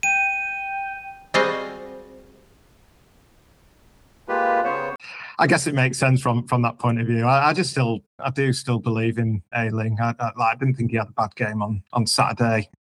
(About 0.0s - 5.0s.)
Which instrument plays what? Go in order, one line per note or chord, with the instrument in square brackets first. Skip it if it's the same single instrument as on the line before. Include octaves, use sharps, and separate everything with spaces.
[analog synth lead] G5 [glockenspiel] D#7
[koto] G3 G#3 C4 F#4 D#5 F5
[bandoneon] G#3 A#3 F4 G4 B4
C#3 B3 C5 C#5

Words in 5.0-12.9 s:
I guess it makes sense from from that point of view. I, I just still, I do still believe in Ayling. I, I, I didn't think he had a bad game on on Saturday.